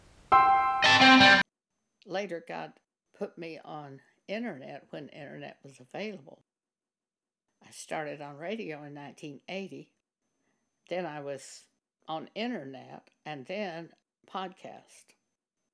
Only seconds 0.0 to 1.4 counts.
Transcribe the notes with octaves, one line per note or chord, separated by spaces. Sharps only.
G5 C6 E6
D#5 A5
C4
G3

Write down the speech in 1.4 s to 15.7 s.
Later, God put me on internet when internet was available. I started on radio in 1980. Then I was on internet and then podcast.